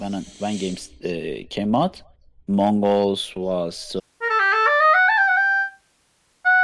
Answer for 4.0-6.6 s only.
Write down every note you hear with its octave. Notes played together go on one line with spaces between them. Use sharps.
A#4
A4
G4
A4
D5
D#5
F#5
A5
G5
F#5
G5
F#5